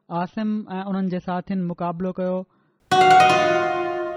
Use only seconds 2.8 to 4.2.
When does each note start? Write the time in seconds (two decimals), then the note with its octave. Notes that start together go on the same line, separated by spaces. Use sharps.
2.91 F#4
3.01 F5
3.10 F#5
3.20 D#5
3.29 F4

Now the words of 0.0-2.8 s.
आसिम ऐं उन्हनि जे साथीनि मुक़ाबिलो कयो